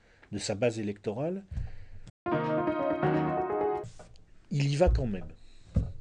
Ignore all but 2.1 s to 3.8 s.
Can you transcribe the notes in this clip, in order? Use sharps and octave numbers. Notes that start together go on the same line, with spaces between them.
F4
C3 D#3 A#3 D#4
F4
D#4
C#4
D#4
D#2 D#3 F#3 C#4 F#4
D#4
F4
F#4
G#4
G#4